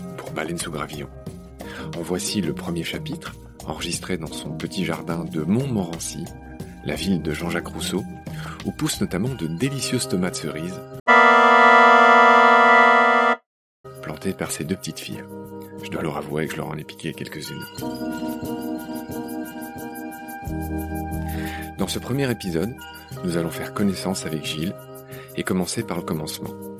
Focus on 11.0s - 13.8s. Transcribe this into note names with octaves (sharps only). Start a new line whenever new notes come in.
A#3 B3 D5 E5 F5 B5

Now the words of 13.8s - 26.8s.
plantées par ses deux petites filles. Je dois leur avouer que je leur en ai piqué quelques-unes. Dans ce premier épisode, nous allons faire connaissance avec Gilles et commencer par le commencement,